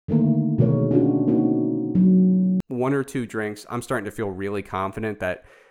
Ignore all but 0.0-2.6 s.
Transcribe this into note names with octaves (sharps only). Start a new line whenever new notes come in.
D3 D#3 A3 A#3
B2 D#3 G#3 A#4 C#5
C#4 D4 F4 F#4
A#3 C4 D#4 F#4
F#3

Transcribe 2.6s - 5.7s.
One or two drinks, I'm starting to feel really confident that,